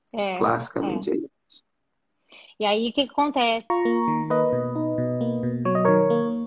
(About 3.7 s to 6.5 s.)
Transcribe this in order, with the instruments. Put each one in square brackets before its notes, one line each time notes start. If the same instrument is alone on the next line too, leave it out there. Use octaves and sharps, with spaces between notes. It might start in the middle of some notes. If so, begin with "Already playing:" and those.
Already playing: [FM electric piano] F4 A#5 C#6
A#3
D#3
A#3 B4 D#5
B2
D#4
B2
A#3
B2
F#3 C#5
D#5
D#3 A#4 C#5
A#3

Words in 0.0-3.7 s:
É, Classicamente é. é isso. E aí, o que, que acontece?